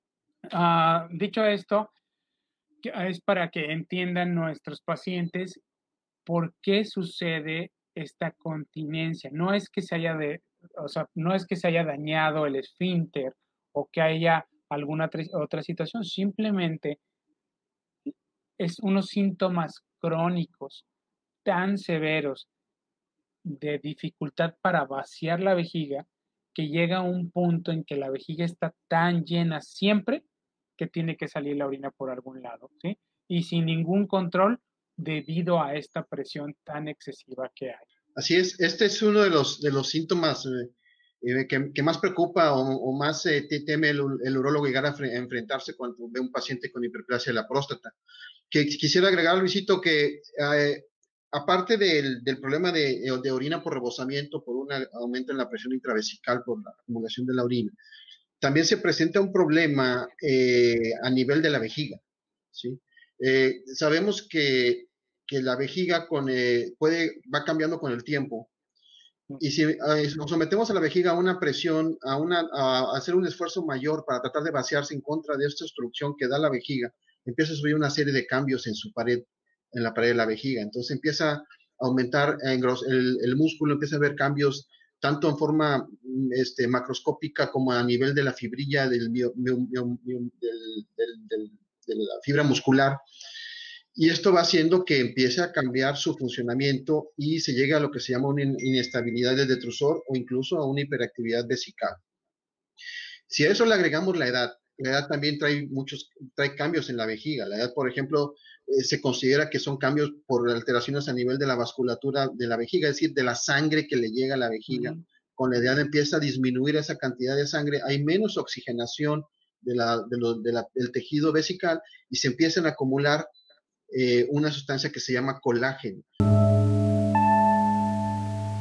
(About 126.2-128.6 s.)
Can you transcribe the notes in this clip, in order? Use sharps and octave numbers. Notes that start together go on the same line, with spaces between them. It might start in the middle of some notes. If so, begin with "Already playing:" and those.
Already playing: G#2 G#3 D4 E5
A5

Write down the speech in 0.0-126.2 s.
uh, dicho esto, es para que entiendan nuestros pacientes por qué sucede esta continencia. No es que se haya de, o sea, no es que se haya dañado el esfínter o que haya alguna otra situación, simplemente es unos síntomas crónicos tan severos de dificultad para vaciar la vejiga que llega a un punto en que la vejiga está tan llena siempre que tiene que salir la orina por algún lado, ¿sí? Y sin ningún control debido a esta presión tan excesiva que hay. Así es, este es uno de los, de los síntomas eh, eh que, que, más preocupa o, o más eh, teme el, el, urólogo llegar a, a, enfrentarse cuando ve un paciente con hiperplasia de la próstata. Que quisiera agregar, Luisito, que eh, aparte del, problema de, orina por rebosamiento, por un aumento en la presión intravesical por la acumulación de la orina, también se presenta un problema eh, a nivel de la vejiga. ¿sí? Eh, sabemos que, la vejiga con, puede, va cambiando con el tiempo. Y si nos sometemos a la vejiga a una presión, a, una, a hacer un esfuerzo mayor para tratar de vaciarse en contra de esta obstrucción que da la vejiga, empieza a subir una serie de cambios en su pared en la pared de la vejiga. Entonces empieza a aumentar el, el músculo, empieza a ver cambios tanto en forma este, macroscópica como a nivel de la fibrilla del, de la fibra muscular. Y esto va haciendo que empiece a cambiar su funcionamiento y se llegue a lo que se llama una inestabilidad del detrusor o incluso a una hiperactividad vesical. Si a eso le agregamos la edad, la edad también trae muchos, trae cambios en la vejiga. La edad, por ejemplo, eh, se considera que son cambios por alteraciones a nivel de la vasculatura de la vejiga, es decir, de la sangre que le llega a la vejiga. Con la edad empieza a disminuir esa cantidad de sangre, hay menos oxigenación de la, del tejido vesical y se empiezan a acumular eh, una sustancia que se llama colágeno.